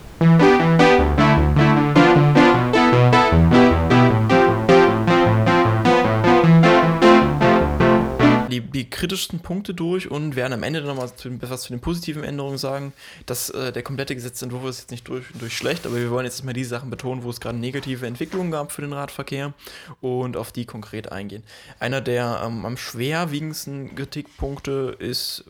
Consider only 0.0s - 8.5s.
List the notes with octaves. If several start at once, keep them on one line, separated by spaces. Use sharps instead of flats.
E3
B3 D4 G4
E3
B3 D4 G4
D2
D3 A3 E4
D2
D3 A3 E4
D3
F3 B3 D4 F4
D3
F3 B3 D4 F4
B2
B3 E4 A4
B2
B3 E4 A4
E2
B2 B3 E4 G4
E2
B2 B3 E4 G4
A2
F3 C4 G4
A2
F3 C4 G4
A2
F3 C4
A2
F3 C4
A2
F3 B3
A2
F3 B3
E3
A3 C4 F4
E3
A3 C4 F4
D2
C3 F3 A3
D2
C3 F3 A3
C2
B2 A3 D4